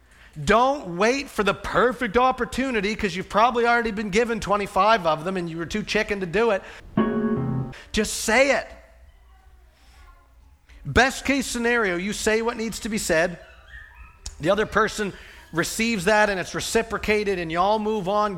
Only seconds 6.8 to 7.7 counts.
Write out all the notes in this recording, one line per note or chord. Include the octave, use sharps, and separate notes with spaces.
A3 A#3 F#4 G#4 B4 C#5
E2 C3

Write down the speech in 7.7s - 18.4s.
Just say it. Best case scenario, you say what needs to be said. The other person receives that and it's reciprocated and you all move on.